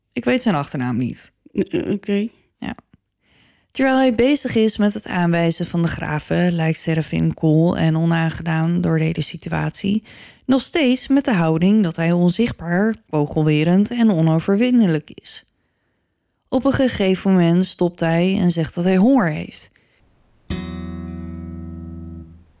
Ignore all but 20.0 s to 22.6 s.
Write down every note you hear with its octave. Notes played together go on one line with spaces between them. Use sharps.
E2 F#3